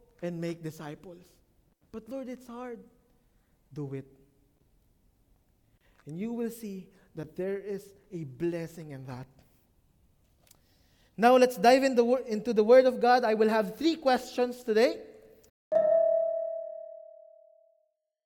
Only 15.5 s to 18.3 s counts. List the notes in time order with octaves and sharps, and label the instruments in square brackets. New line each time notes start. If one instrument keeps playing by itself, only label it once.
[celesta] D#5 E5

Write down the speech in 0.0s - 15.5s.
and make disciples. But Lord, it's hard. Do it. And you will see that there is a blessing in that. Now let's dive in the, into the Word of God. I will have three questions today.